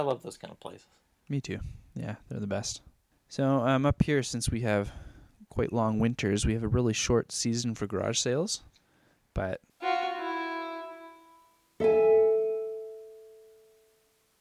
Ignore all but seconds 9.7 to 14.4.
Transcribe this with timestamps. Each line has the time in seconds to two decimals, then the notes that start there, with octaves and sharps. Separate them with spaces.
9.82 F4 F#4
10.18 E4
11.80 A4 E5 F#5 G#5